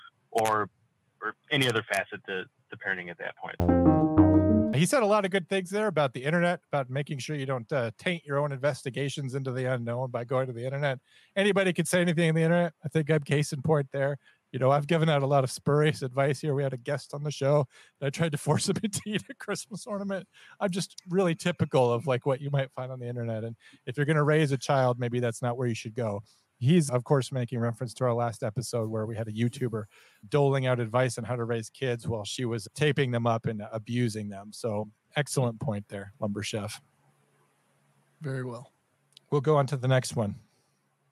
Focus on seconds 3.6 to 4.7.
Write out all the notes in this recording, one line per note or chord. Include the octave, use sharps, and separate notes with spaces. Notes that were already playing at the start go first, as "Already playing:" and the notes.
Already playing: F2
C4
D#3
D#3
F#2 D#4
D#4
A3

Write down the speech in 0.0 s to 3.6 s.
or or any other facet to, to parenting at that point.